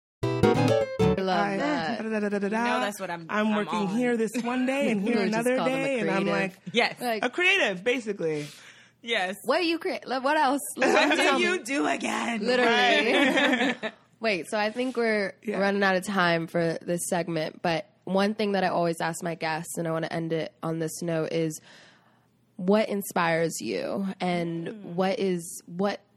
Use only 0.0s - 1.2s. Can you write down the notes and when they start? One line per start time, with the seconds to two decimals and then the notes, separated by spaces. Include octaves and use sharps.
0.23 B2 E4 G4
0.43 A3 B3 D#4 F#4 G#4 A#4
0.54 A#2 D#3 B3 C4 D4 G#5
0.68 A4 C#5 D5 G5
0.81 C5
0.99 D#2 D3 E3 F#3 A4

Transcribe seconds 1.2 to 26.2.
I love I, that. da-da-da-da-da-da. know that's what I'm- I'm I'm working on. here this one day and here another call them a day, and I'm like creative. Yes. Like, a creative, basically. yes. what do you create? Like, What else? Like, What do you do again? Literally. Wait, so I think we're Yeah. running out of time for this segment, but one thing that I always ask my guests, and I want to end it on this note, is what inspires you and hmm. what is what